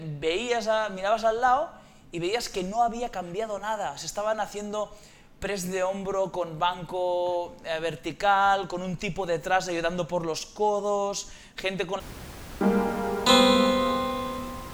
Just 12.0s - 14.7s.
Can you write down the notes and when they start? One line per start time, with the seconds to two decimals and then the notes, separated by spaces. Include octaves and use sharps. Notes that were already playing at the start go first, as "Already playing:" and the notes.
12.61 G3 G#3 A#3
13.27 B3 C4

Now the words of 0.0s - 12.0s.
veías mirabas al lado y veías que no había cambiado nada. Se estaban haciendo press de hombro con banco eh, vertical, con un tipo detrás ayudando por los codos, gente con